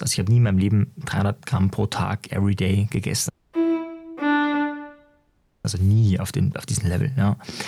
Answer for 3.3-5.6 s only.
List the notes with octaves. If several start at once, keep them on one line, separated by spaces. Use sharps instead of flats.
E4
D4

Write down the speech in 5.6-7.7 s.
Also nie auf, dem, auf diesem Level. Ja.